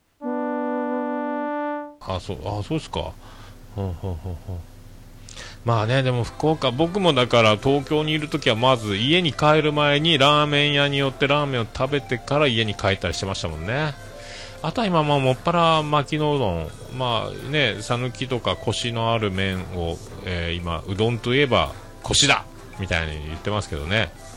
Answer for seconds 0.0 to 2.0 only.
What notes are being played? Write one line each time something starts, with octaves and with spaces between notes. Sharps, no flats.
B3 D4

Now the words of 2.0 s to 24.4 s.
あ、そう、あ、そうですか。ほんほんほんほんまあね、でも福岡、僕もだから東京にいるときはまず家に帰る前にラーメン屋に寄ってラーメンを食べてから家に帰ったりしてましたもんね。あとは今、もっぱら巻きのうどん、まあね、讃岐とかコシのある麺を、えー、今、うどんといえばコシだみたいに言ってますけどね。